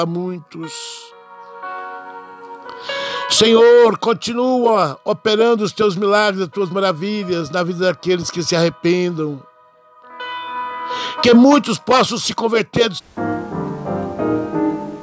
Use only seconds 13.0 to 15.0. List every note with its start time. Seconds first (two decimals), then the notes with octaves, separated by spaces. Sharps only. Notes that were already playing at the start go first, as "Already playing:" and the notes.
13.17 G#2 F3 A#3
13.51 F2 D3 G3
13.85 G2 F3 C4 G4 D5
14.19 A#2 G#3 D#4 A#4 D#5
14.53 D#3 G#3 D4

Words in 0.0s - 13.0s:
a muitos. Senhor, continua operando os teus milagres, as tuas maravilhas na vida daqueles que se arrependam que muitos possam se converter dos